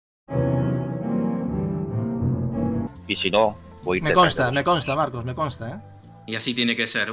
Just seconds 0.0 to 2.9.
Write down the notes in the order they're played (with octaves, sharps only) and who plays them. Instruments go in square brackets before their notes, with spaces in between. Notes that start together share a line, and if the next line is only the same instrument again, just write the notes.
[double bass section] E2 C3 D#3 E3 F#3 C#4
E3 F#3 G3 A#3 C4 C#4
D2 G2 D3 E3 F#3 G3
A2 C3 A#3
F1 F#2 B2
F1 G2 B2 E3 A#3 C#4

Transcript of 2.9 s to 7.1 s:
Y si no, Voy me consta, me consta, Marcos, me consta, ¿eh? Y así tiene que ser.